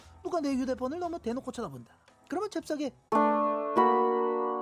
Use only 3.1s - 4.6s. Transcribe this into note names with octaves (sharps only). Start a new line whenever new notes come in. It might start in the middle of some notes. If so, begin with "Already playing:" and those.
A3 D4
A#3 F#4 B5